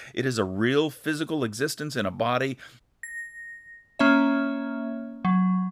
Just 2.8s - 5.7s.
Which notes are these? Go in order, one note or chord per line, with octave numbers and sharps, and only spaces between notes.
A#6
A#3 C#4 C#5 E5
F#3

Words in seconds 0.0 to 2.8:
It is a real physical existence in a body